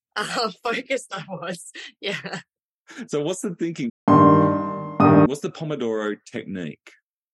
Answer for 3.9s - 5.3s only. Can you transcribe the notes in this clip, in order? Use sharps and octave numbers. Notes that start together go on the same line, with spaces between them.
G2 D#3 C6
G2 D#3 D#6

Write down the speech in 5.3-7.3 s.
What's the Pomodoro technique?